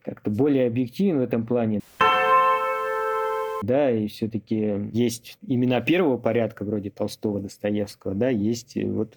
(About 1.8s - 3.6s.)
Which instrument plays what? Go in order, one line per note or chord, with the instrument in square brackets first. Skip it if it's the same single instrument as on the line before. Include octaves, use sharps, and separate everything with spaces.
[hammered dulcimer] A4 [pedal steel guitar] C5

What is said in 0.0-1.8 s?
как-то более объективен в этом плане,